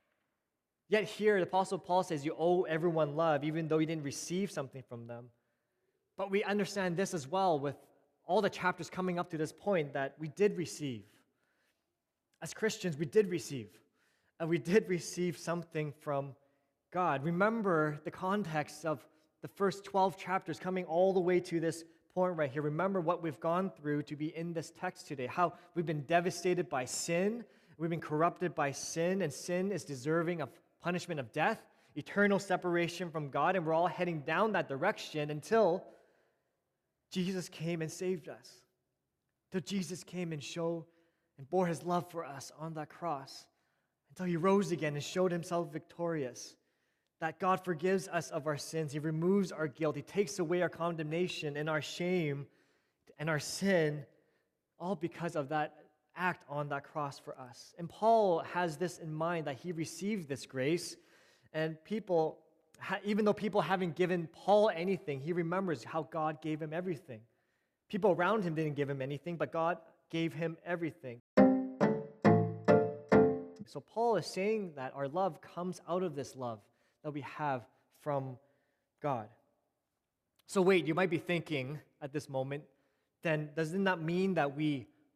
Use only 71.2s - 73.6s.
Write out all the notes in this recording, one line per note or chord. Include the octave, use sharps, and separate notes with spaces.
C2 B2 G3 C4
D3 F#3 A3
A2 E3 A3 C#4 F4
A#2 F3 A3 D4
G2 D3 F3 A3 C4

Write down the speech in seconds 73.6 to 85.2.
So Paul is saying that our love comes out of this love that we have from God. So, wait, you might be thinking at this moment, then doesn't that mean that we